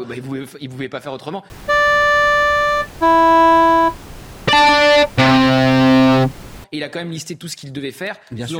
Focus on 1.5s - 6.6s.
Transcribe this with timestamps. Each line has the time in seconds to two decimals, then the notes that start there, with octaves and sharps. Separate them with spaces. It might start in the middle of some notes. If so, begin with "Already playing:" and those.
1.69 D5
3.02 E4
4.49 D5 A5
5.18 C3